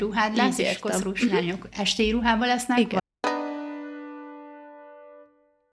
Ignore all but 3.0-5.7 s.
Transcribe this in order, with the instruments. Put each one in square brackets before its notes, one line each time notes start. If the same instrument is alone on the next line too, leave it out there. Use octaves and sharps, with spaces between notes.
[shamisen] B3 D#4 [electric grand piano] D4 B4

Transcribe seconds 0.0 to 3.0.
ruhád lesz, és koszorús lányok esti ruhába lesznek, Igen.